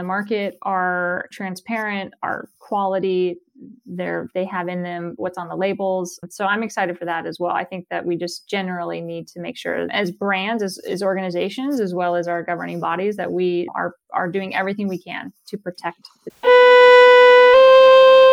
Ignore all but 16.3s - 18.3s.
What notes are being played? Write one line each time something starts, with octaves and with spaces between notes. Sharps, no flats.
B4
C5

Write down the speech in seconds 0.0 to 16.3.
the market are transparent, are quality, they're they have in them what's on the labels. So I'm excited for that as well. I think that we just generally need to make sure as brands, as, as organizations, as well as our governing bodies, that we are are doing everything we can to protect the